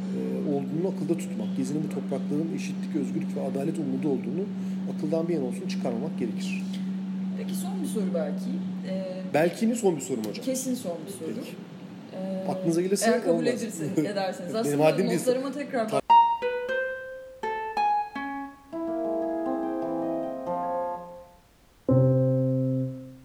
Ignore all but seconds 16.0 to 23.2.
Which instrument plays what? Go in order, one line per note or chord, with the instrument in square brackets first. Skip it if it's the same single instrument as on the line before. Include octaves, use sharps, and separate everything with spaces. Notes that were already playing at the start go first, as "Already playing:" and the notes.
[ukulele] A#5
B4
C5
A4
G#5
C#4
[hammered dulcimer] E4
A#3
G#3
G#4
C4
G5
E3
D#5
G5
F3
C#5
[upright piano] C3 C4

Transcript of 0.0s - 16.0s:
olduğunu akılda tutmak, Gezi'nin bu toprakların eşitlik, özgürlük ve adalet umudu olduğunu akıldan bir yana olsun çıkarmamak gerekir. Peki son bir soru belki. Ee, belki mi son bir sorum hocam? Kesin son bir soru. Peki. Ee, Aklınıza gelirse Eğer kabul edersiniz, ederseniz. Aslında Benim haddim notlarıma tekrar baktım.